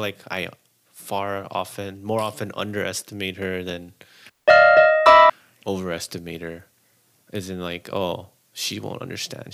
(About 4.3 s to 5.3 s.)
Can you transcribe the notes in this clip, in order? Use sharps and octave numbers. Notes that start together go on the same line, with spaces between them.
D5 D#5 F5 F6
D#5
D#5 E5 B5 D6 E6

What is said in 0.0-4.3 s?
like I far often, more often underestimate her than